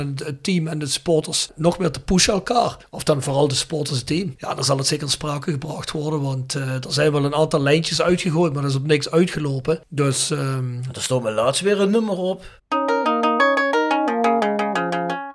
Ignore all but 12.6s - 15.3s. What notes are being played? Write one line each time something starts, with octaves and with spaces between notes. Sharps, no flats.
C#4 D#4
A#4
A#3 D#4
D#4
C#4 C#5
C#5
D#4 A#4
C#4
F3 A#3
C#3
C#3 G#3
C#3
C#3 F3
C#3
C#4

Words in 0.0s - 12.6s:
En het, team en de supporters nog meer te pushen elkaar. Of dan vooral de supporters het team. Ja, dan zal het zeker in sprake gebracht worden. Want eh, er zijn wel een aantal lijntjes uitgegooid, maar er is op niks uitgelopen. Dus ehm, Er stond me laatst weer een nummer op.